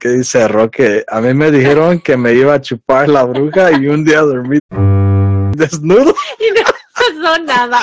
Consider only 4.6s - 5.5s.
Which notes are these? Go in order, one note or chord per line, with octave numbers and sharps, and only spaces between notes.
G2